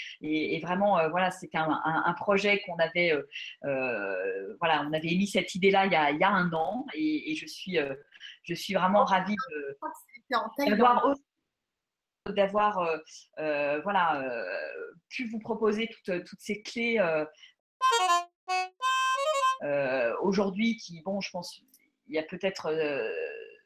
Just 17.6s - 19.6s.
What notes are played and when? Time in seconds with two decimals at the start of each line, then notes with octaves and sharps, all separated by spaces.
17.82 C5
17.92 A#4
17.99 F#4
18.08 F4
18.49 F#4
18.82 C5
19.17 C#5
19.25 D#5
19.33 C#5
19.41 C5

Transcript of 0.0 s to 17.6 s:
Et, vraiment, euh, voilà, c'était un, un, projet qu'on avait, voilà, on avait émis cette idée-là il y a, il y a un an, et, je suis, je suis vraiment ravie d'avoir d'avoir voilà pu vous proposer toutes, toutes ces clés